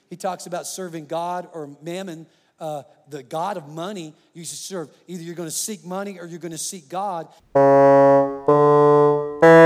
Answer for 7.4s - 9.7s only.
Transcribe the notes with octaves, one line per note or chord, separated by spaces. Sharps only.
C#3
D3
E3